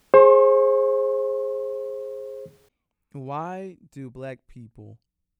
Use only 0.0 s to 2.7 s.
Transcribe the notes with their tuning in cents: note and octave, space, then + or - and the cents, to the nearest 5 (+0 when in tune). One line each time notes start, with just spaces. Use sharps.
G#4 +0 C5 +25 C#6 -40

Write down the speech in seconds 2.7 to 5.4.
why do black people,